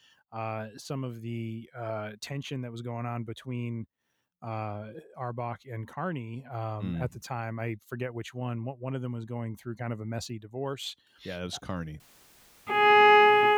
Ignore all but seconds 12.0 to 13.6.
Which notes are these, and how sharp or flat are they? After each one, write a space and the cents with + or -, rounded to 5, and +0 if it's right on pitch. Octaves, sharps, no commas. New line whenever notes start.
G#4 +10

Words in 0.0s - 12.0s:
uh, some of the uh, tension that was going on between uh, Auerbach and Carney um, Mm. at the time. I forget which one. One one of them was going through kind of a messy divorce Yeah, it was Carney.